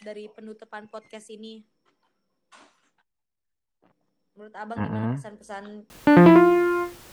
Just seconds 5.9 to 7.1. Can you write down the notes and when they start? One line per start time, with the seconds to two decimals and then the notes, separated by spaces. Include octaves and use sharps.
6.07 D4
6.17 F3
6.26 E4
6.36 F4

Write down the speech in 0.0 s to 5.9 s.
dari penutupan podcast ini menurut abang gimana Uh-uh. pesan-pesan